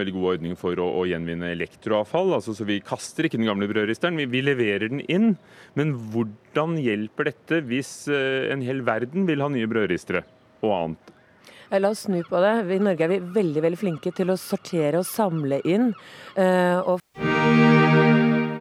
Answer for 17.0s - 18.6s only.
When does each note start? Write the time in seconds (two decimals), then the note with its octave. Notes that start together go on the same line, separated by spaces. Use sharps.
17.19 D#3 A#3 D#4 G4 A#4